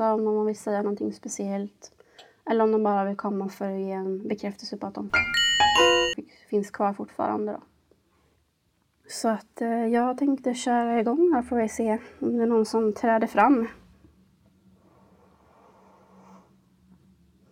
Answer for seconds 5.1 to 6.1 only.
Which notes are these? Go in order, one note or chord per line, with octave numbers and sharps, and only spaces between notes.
F6 C7 D7
A#6 F#7
G#5
F4 B4 C6 F7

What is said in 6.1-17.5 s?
fick, finns kvar fortfarande. Då. Så att eh, jag tänkte köra igång här får vi se om det är någon som träder fram.